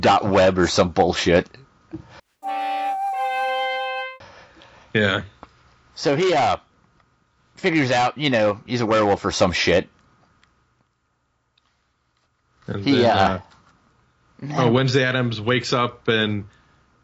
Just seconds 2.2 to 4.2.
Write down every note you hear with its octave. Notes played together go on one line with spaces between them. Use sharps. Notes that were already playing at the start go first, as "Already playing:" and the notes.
A3 C#4 D4 G5
C5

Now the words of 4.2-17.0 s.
Yeah. So he uh figures out, you know, he's a werewolf or some shit. And He, then, uh, uh, oh, Wednesday Addams wakes up and